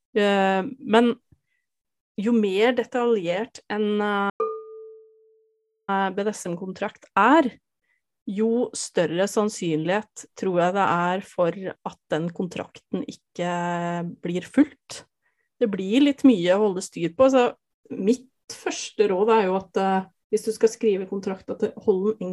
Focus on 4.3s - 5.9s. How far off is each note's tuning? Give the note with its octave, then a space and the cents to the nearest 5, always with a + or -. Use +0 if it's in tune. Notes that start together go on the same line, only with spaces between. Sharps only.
A4 +0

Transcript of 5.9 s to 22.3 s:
BDSM-kontrakt er, jo større sannsynlighet tror jeg det er for at den kontrakten ikke blir fulgt. Det blir litt mye å holde styr på. så mitt første råd er jo at uh, hvis du skal skrive kontrakta til hold den